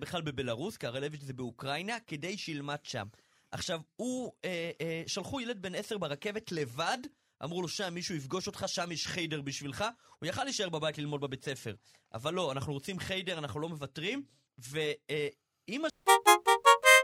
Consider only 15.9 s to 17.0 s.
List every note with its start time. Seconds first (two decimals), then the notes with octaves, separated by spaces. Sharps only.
16.08 G4 A#4
16.27 F4 G#4
16.47 G4 A#4
16.66 A#4 C#5
16.85 C5 D#5